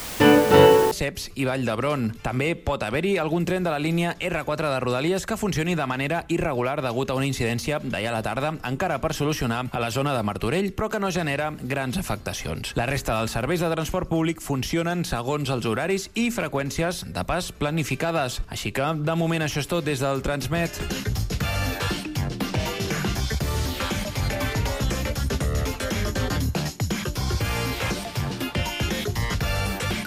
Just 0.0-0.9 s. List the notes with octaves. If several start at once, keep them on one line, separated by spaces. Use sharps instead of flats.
D2 D3 B3 D4
F#2 C#3 E3 F#4 A4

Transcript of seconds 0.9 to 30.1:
CEPS i Vall d'Hebron. També pot haver-hi algun tren de la línia R4 de Rodalies que funcioni de manera irregular degut a una incidència d'ahir a la tarda encara per solucionar a la zona de Martorell, però que no genera grans afectacions. La resta dels serveis de transport públic funcionen segons els horaris i freqüències de pas planificades, així que de moment això és tot des del Transmet.